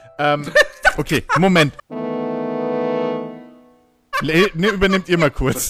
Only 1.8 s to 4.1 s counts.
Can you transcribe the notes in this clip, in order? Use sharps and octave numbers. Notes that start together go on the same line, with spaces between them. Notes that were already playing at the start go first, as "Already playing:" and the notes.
D#3 E3 A3 B3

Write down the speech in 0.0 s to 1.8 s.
Ähm, okay, Moment.